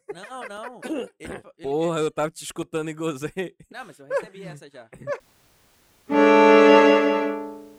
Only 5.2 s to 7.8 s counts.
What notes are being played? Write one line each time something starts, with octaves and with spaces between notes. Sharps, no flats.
G#3 D4 A4 C#5 E5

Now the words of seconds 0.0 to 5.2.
Não, não. Ele, ele- Porra, eu tava te escutando e gozei. Não, mas eu recebi essa já.